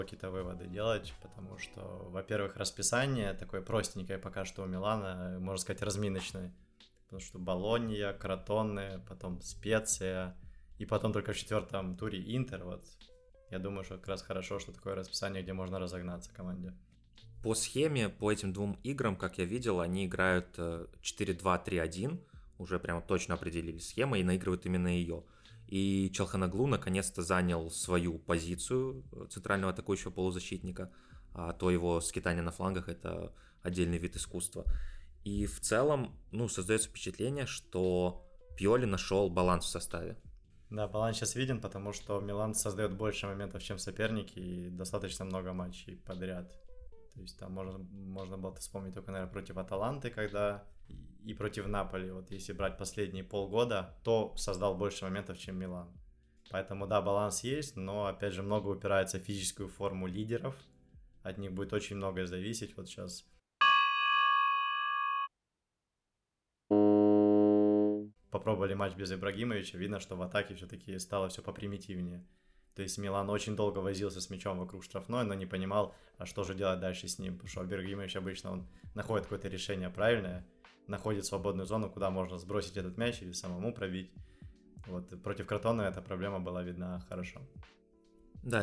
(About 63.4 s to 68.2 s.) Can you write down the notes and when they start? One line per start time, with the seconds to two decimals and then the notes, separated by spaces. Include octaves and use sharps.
63.61 C#6 D6 G#6 D#7 F#7
66.71 G#2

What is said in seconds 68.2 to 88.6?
попробовали матч без Ибрагимовича, видно, что в атаке все-таки стало все попримитивнее. То есть Милан очень долго возился с мячом вокруг штрафной, но не понимал, а что же делать дальше с ним, потому что Ибрагимович обычно он находит какое-то решение правильное, находит свободную зону, куда можно сбросить этот мяч или самому пробить. Вот против Кротона эта проблема была видна хорошо. Да,